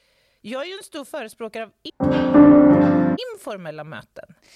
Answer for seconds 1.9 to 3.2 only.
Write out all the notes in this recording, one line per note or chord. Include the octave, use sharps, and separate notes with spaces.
F2 D3 G3 C4
F2 D3 G3 C4 D4
G2 F3 C4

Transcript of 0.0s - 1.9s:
Jag är ju en stor förespråkare av